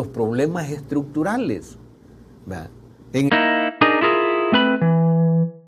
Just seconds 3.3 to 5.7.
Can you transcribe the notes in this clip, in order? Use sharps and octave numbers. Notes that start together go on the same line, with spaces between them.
A#3 D#4 E4
D4 D#4 G#4 A#4
E4 F4 G#4 A#4
A3 C4 B4 B5
E3